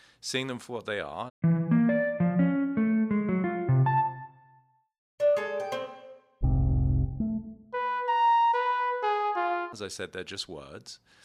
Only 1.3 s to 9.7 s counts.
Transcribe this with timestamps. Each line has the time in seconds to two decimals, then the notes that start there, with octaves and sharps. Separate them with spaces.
1.44 E3
1.71 A#3
1.89 D5
2.20 F3
2.39 C#4
2.77 A3
3.11 G#3
3.29 F#3
3.44 F4
3.69 C3
3.86 A5
5.20 D4
5.37 G#3 A4
5.60 G5
5.72 C4
6.42 F1 C2 G#2 C3
7.20 A3
7.74 B4
8.09 A#5
8.54 B4
9.03 G#4
9.36 F4